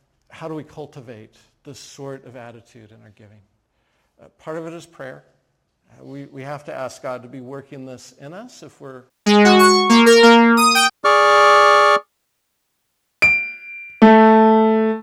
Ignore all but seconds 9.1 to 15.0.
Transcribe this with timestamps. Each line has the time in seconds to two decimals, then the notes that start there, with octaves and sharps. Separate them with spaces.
9.26 G#3
9.45 F#4
9.59 C#6
9.89 A#3
10.06 A#4
10.23 A#3
10.57 D#6
10.75 G5
11.04 G#4 D5 C#6 D6 F6
13.22 D7
14.02 A3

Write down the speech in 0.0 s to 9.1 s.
how do we cultivate this sort of attitude in our giving? Uh, part of it is prayer. Uh, we, we have to ask God to be working this in us if we're